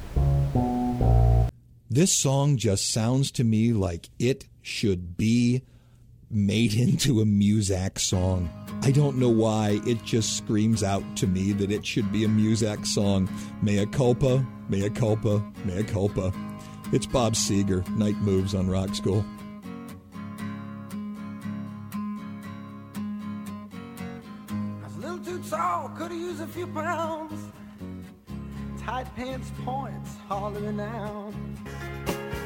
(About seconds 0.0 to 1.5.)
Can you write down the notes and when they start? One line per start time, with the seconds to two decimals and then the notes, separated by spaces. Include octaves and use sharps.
0.16 C#2
0.55 B2
1.01 A#1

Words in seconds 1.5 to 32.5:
This song just sounds to me like it should be made into a Muzak song. I don't know why. It just screams out to me that it should be a Muzak song. Mea culpa, mea culpa, mea culpa. It's Bob Seger, Night Moves on Rock School. I was a little too tall, could have used a few pounds. Tight pants points, hardly renowned.